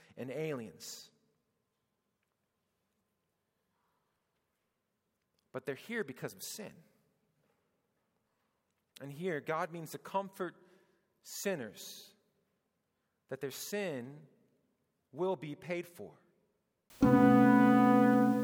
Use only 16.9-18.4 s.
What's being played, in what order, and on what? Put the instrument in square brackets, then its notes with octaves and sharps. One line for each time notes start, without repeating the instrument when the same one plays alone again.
[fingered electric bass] C3 A3 C#4 [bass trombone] B3